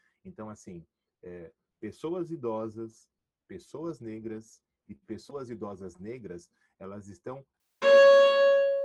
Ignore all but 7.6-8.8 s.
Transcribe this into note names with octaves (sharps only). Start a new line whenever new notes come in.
C#5